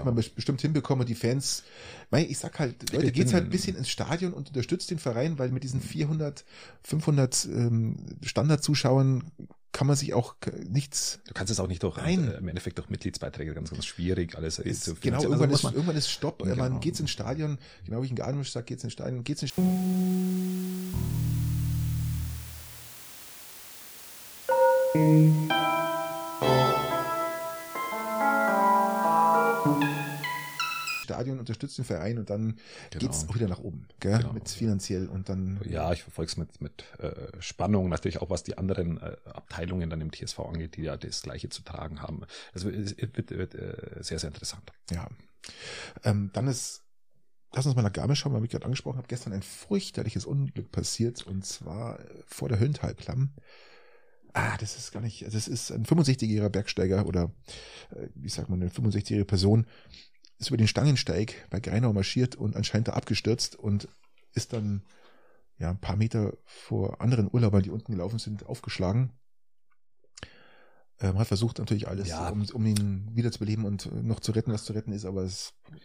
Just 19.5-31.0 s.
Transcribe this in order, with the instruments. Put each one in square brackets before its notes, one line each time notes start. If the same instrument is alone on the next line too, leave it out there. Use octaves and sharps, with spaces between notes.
[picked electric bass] F#3
D#1
[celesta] C5 A#5
[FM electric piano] D#3
[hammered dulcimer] E4 [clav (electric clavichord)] G5
[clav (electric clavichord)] D2 [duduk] C3 [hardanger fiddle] A4 E5
[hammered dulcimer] E4
C6
A3
C#4
G3
E3
A#4
[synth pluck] D3
G#5
B5
E6
D#7